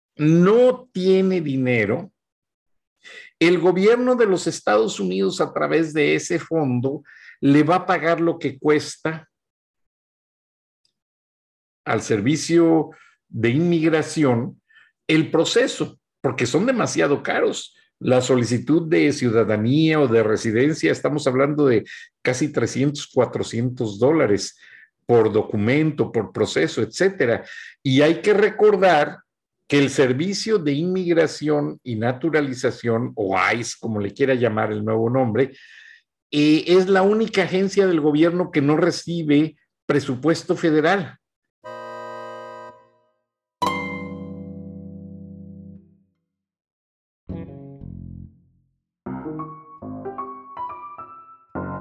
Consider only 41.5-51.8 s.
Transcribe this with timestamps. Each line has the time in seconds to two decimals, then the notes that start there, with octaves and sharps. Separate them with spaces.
41.65 A#2 C5 D#5 B5
43.62 F#2 E3 G3 B5 C6
47.29 F#2 B2 D3 E3
47.48 C#3
47.81 F1
49.06 C2
49.25 D#3
49.39 C#6
49.82 G#1
50.05 G4
50.18 C#6
50.57 B5
50.69 D6
50.98 E6
51.55 F#1